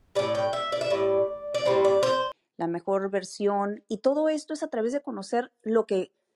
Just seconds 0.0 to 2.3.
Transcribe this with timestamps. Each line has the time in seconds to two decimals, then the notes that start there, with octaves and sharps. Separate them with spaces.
0.15 A2 G3 D5
0.35 G5
0.53 E5
0.72 D5
0.81 E5
0.90 A2 G3 D5
1.54 D5
1.65 A2 G3 C5
1.85 D5
2.03 C5